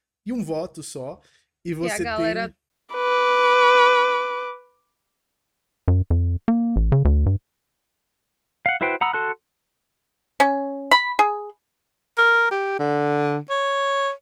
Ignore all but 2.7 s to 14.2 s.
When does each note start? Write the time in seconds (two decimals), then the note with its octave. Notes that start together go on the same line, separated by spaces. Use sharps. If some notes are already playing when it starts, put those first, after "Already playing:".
2.94 B4 D6
5.88 F#2
6.10 F2
6.48 A#3
6.76 A1
6.92 C#3
7.05 D2
7.26 G2
8.66 F5 F#5
8.81 E4 F#4 B4 C5 G5
9.01 F#5 A#5 B5 D#6 E6
9.13 F#4 A4 A5 C6 F#6
10.40 C#4
10.91 B5
11.19 G#4
12.18 A#4
12.51 G4
12.79 D3
13.50 C#5